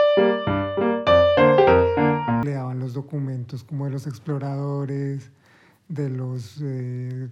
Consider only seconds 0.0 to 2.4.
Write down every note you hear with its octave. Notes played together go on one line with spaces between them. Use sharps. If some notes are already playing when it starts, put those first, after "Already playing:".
Already playing: D5
G3 A#3
G2
G3 A#3
F2 D5
D3 A#3 C5
G4
F2 A#4
D3 A#3
A#2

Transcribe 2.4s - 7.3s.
le daban los documentos como de los exploradores, de, los, eh,